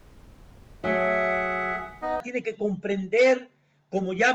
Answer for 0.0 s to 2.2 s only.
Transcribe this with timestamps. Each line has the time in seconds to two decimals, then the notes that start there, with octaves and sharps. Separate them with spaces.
0.84 F#3 A3 G#4 E5 F#5
2.02 B3 D#4 D#5